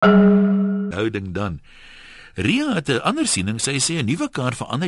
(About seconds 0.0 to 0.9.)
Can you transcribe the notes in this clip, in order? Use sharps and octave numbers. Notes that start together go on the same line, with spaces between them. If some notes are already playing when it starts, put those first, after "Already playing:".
F#3 G3 G#4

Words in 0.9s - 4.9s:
houding dan. Ria het 'n ander siening. Sy sê 'n nuwe kar verander